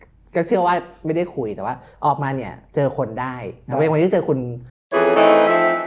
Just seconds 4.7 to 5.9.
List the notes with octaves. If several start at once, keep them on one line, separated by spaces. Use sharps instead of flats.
F2 E3 C#4 G#4 C#5
E3 A3 C4 D#4
F3 C4 E5